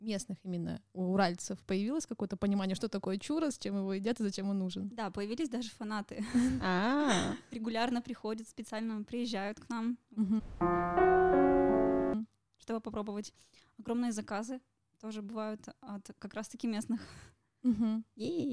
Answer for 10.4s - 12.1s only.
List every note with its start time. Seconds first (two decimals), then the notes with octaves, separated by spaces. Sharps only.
10.61 F3
10.97 F#4
11.33 C#4
11.68 A3